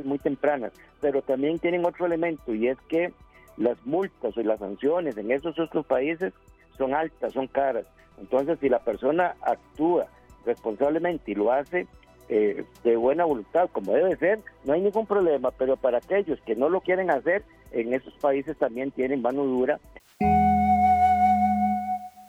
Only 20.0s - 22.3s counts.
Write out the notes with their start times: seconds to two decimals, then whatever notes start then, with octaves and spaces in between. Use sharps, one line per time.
20.21 E2 G#3 F#5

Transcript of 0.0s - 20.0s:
muy tempranas, pero también tienen otro elemento y es que las multas o las sanciones en esos otros países son altas, son caras. Entonces, si la persona actúa responsablemente y lo hace eh, de buena voluntad, como debe ser, no hay ningún problema, pero para aquellos que no lo quieren hacer, en esos países también tienen mano dura.